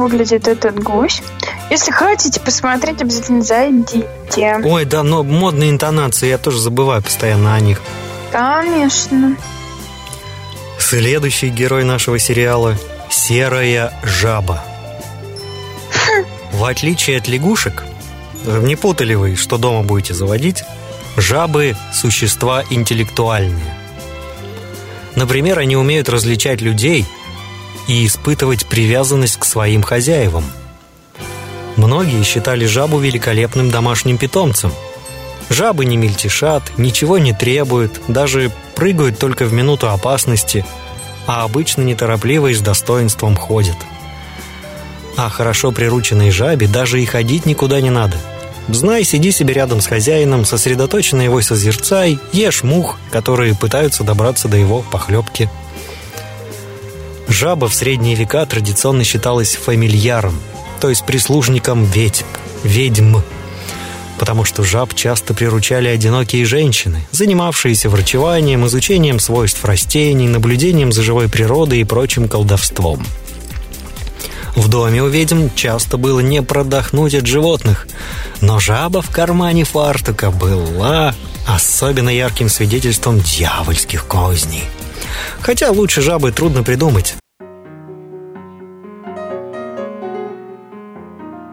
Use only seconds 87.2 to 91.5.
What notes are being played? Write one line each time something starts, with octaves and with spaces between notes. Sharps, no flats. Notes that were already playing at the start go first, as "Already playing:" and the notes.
F#2 D#5
D#3
F#3
F#3
F#2
F#2
G#3
F#2 F5
D#5
B2 C#5
A#3 D#5
G#3 C#5
B2 F#4
G#4
F#3 F#4
F#3
G#3
F2
A#2 D#4
F4